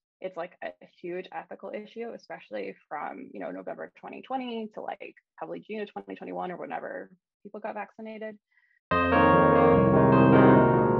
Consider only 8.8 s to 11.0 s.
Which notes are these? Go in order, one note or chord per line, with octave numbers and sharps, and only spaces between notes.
F2 C5 D#5
D#3 A#3 A#4 C#5
F2
D#3 A#3
C2
C3 D#3 G#3 D#4
C2 G#4 C5
C3 D#3 G#3 D#4 F#4 A#4
A#2
F3 G#3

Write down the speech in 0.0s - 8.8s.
it's like a, huge ethical issue, especially from you know November 2020 to like probably June of 2021 or whenever people got vaccinated.